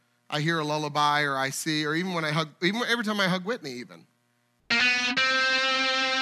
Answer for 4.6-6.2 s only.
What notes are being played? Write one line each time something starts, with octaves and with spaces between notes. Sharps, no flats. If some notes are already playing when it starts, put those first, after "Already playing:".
A#3
B3
C4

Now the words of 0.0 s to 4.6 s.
I hear a lullaby or I see, or even when I hug, even every time I hug Whitney, even.